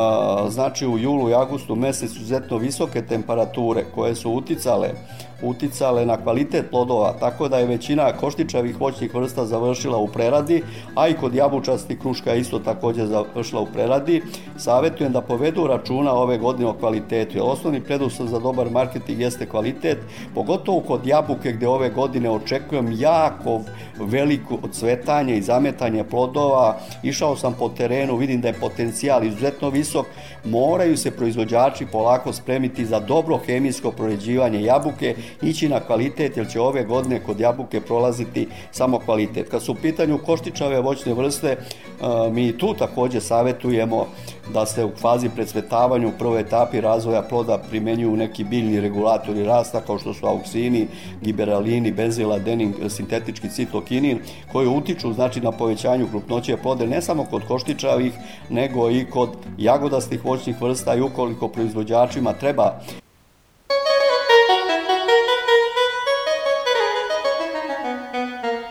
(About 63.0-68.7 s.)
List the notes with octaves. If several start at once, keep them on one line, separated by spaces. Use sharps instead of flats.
C#5
D#5
C#5
C#5
B4
A#4
F#4
E4
F#4
A#4
B4
A#4
B4
C#5
D#5
C#5
B4
A#4
G#4
B4
D#5
C#5
E4
D#4
C#4
B3
B3
A#3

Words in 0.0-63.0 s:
znači u julu i augustu mesecu izuzetno visoke temperature koje su uticale uticale na kvalitet plodova, tako da je većina koštičavih voćnih vrsta završila u preradi, a i kod jabučasti kruška isto takođe završila u preradi. Savetujem da povedu računa ove godine o kvalitetu, jer osnovni preduslov za dobar marketing jeste kvalitet, pogotovo kod jabuke gde ove godine očekujem jako veliko cvetanje i zametanje plodova. Išao sam po terenu, vidim da je potencijal izuzetno visok, moraju se proizvođači polako spremiti za dobro hemijsko proređivanje jabuke, ići na kvalitet, jer će ove godine kod jabuke prolaziti samo kvalitet. Kad su u pitanju koštičave voćne vrste, mi tu takođe savetujemo da se u fazi predsvetavanja u prvoj etapi razvoja ploda primenjuju neki biljni regulatori rasta kao što su auksini, giberalini, benziladenin, sintetički citokinin koji utiču znači na povećanju krupnoće plode ne samo kod koštičavih nego i kod jagodastih voćnih vrsta i ukoliko proizvođačima treba